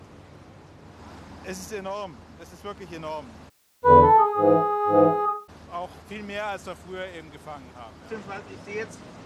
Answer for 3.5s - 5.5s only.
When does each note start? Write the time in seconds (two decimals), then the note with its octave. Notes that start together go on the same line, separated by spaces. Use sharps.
3.85 E2 D3 B4
4.02 A4
4.19 G#4
4.36 G#2 E3
4.87 G#2 E3